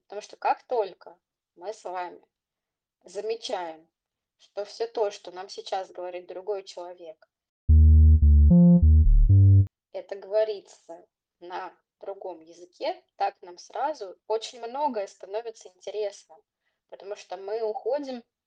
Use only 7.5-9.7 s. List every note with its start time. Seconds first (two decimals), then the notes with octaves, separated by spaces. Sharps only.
7.69 D#2
8.22 D2
8.50 F3
8.82 D#2
9.05 D1
9.29 G2